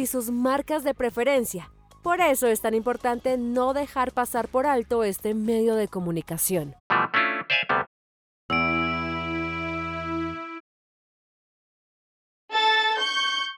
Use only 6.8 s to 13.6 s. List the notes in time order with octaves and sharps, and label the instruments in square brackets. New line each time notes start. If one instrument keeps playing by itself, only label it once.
[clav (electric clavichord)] B2 E3 F3 G3 A3
A3 C#4 D4 E4 F4
C5 D5 E5 F5 G#5
D2 C3 G3 B3
[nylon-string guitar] E2 [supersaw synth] E4 [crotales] E6 D7
[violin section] A4 A6
C#6 G6